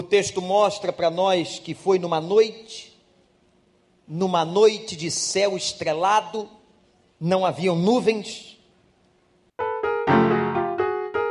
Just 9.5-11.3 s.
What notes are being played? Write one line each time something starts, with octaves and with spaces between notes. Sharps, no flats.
A4 B4
G#4 A#4
F#2 C#3 F3 A3 G4 A4
F#4 G#4
F4 G4
F#4 G#4
G#4 A#4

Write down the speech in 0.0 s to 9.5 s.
texto mostra para nós que foi numa noite, numa noite de céu estrelado, não haviam nuvens.